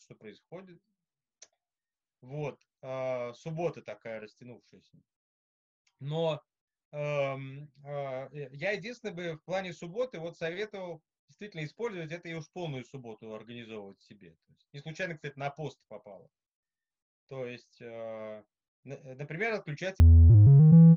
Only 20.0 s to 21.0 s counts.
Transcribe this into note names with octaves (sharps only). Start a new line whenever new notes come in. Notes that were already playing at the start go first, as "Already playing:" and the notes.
Already playing: E2
A#2
G#2
C#3
D#3
E3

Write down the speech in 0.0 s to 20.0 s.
что происходит. Вот, э, суббота такая растянувшаяся. Но э, э, я единственное бы в плане субботы вот советовал действительно использовать это и уж полную субботу организовывать себе. То есть, не случайно, кстати, на пост попало. То есть, э, например, отключать